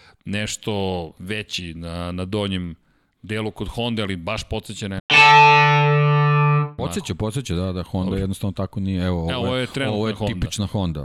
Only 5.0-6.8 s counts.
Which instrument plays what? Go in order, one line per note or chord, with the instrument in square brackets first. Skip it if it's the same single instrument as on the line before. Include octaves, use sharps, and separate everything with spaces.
[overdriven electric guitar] D3 A4